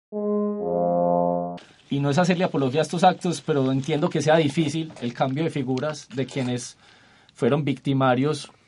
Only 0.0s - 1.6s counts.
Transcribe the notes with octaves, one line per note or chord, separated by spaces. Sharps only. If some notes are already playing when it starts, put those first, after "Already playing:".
G#3
F2